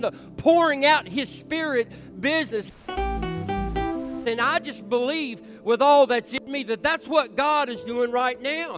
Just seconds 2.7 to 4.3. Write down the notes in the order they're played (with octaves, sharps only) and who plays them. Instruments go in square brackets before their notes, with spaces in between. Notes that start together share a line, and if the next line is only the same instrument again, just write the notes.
[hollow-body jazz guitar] F#4
[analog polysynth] A1 [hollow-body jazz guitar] G4
[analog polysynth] E3
[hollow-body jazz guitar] F#4
[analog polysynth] G2
[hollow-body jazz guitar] G4
[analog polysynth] A1
[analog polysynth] E4 [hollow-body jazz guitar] G4
[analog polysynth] C4